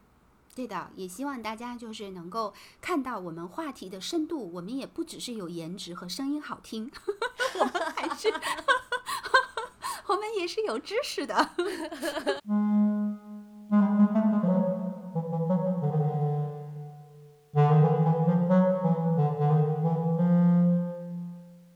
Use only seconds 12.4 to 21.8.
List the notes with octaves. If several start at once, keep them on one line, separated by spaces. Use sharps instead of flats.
G#3
G#3
G3
G#3
A3
G#3
F3
F#3
E3
E3
F#3
F3
D3
D#3
D3
D3
D#3
E3
E3
F3
F#3
E3
D3
D3
D#3
E3
F3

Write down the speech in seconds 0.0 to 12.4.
对的，也希望大家就是能够看到我们话题的深度，我们也不只是有颜值和声音好听，我们还是我们也是有知识的。